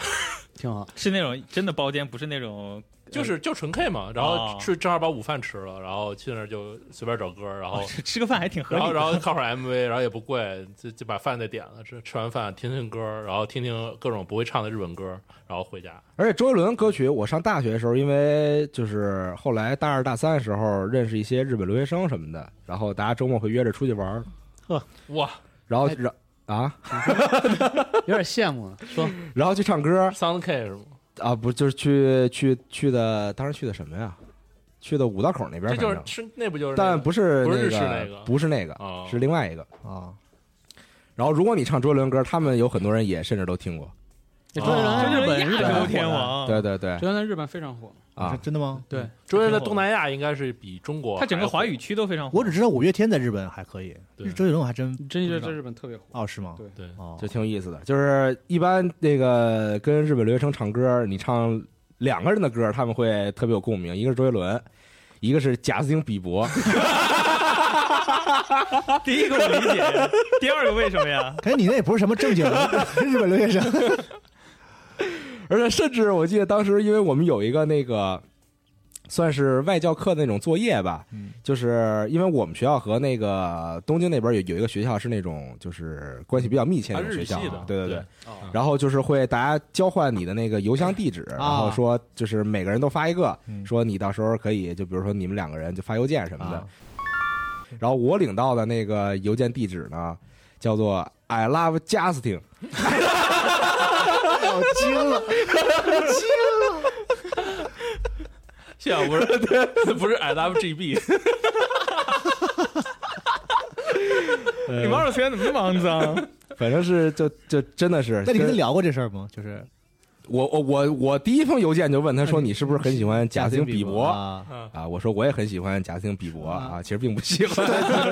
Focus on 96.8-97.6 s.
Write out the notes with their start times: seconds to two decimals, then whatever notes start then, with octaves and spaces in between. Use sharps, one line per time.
96.99 C#6
97.06 A6
97.13 F6
97.21 D6